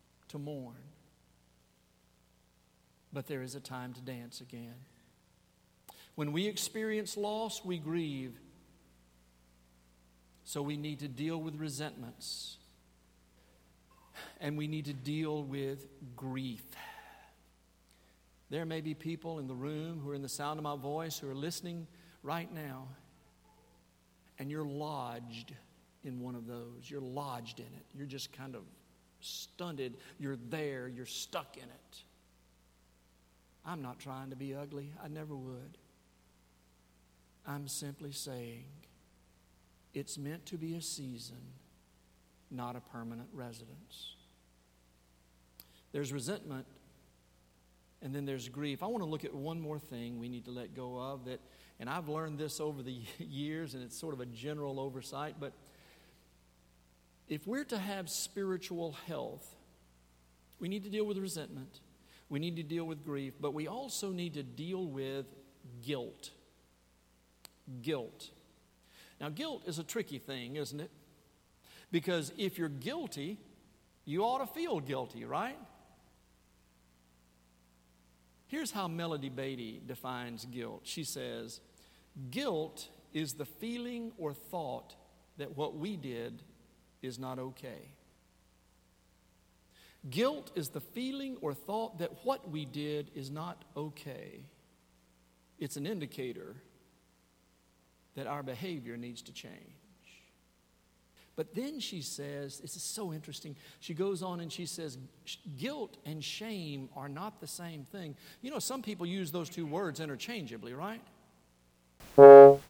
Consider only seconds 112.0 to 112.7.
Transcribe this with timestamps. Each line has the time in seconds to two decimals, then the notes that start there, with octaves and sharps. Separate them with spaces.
112.18 C#3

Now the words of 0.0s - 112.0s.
to mourn, but there is a time to dance again. When we experience loss, we grieve. So we need to deal with resentments and we need to deal with grief. There may be people in the room who are in the sound of my voice who are listening right now, and you're lodged in one of those. You're lodged in it. You're just kind of stunted. You're there, you're stuck in it. I'm not trying to be ugly, I never would. I'm simply saying it's meant to be a season, not a permanent residence. There's resentment and then there's grief. I want to look at one more thing we need to let go of that, and I've learned this over the years, and it's sort of a general oversight, but if we're to have spiritual health, we need to deal with resentment, we need to deal with grief, but we also need to deal with guilt. Guilt. Now, guilt is a tricky thing, isn't it? Because if you're guilty, you ought to feel guilty, right? Here's how Melody Beattie defines guilt. She says, Guilt is the feeling or thought that what we did is not okay. Guilt is the feeling or thought that what we did is not okay. It's an indicator that our behavior needs to change. But then she says, this is so interesting. She goes on and she says, guilt and shame are not the same thing. You know, some people use those two words interchangeably, right?